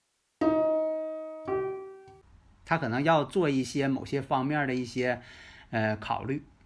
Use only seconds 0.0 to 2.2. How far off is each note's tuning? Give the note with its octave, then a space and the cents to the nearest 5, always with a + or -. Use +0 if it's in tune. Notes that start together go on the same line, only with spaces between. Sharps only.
D#4 +20
G4 -30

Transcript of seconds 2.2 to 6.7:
他可能要做一些某些方面的一些呃考虑，